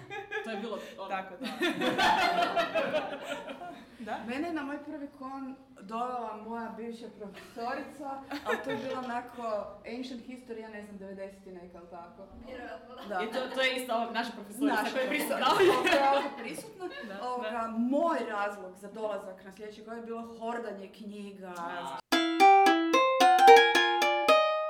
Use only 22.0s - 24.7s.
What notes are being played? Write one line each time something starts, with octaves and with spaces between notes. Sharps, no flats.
E4 F5
G4
E4
C5
F4 F#5
G5
A#4
G#5
F4 G#5
D5
D#5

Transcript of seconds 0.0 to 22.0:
To je bilo ono. Tako da. da? Mene je na moj prvi kon dovela moja bivša profesorica, ali to je bilo onako ancient history, ja ne znam, 90 neka ili tako. Vjerojatno. Da. I to, to je isto ova naša profesorica Naša koja je prisutna koja je ovdje prisutna. Da, Ovoga, Moj razlog za dolazak na sljedeći godin je bilo hordanje knjiga, A.